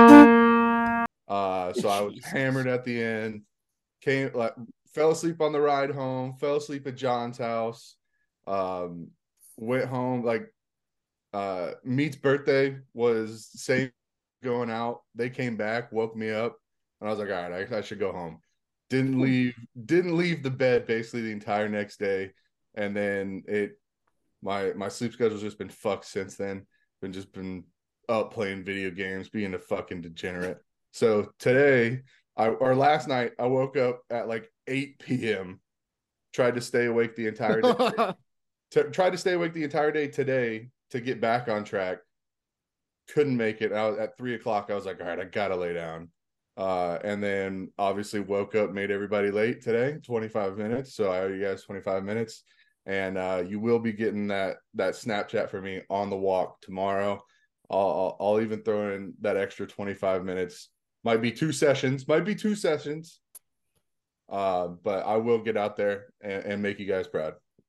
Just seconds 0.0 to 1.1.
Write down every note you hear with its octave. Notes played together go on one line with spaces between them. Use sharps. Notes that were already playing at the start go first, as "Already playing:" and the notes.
Already playing: A#3
D4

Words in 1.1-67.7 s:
Uh so I was hammered at the end. Came like fell asleep on the ride home, fell asleep at John's house. Um went home like uh Meat's birthday was same going out. They came back, woke me up, and I was like, all right, I, I should go home. Didn't leave, didn't leave the bed basically the entire next day. And then it my my sleep schedule's just been fucked since then. Been just been up playing video games, being a fucking degenerate. So today, I or last night, I woke up at like 8 p.m. Tried to stay awake the entire day. T- tried to stay awake the entire day today to get back on track. Couldn't make it. I was at three o'clock. I was like, all right, I gotta lay down. Uh, and then obviously woke up, made everybody late today, 25 minutes. So I owe you guys 25 minutes. And uh, you will be getting that that Snapchat for me on the walk tomorrow. I'll, I'll I'll even throw in that extra 25 minutes. Might be two sessions, might be two sessions. Uh, but I will get out there and, and make you guys proud.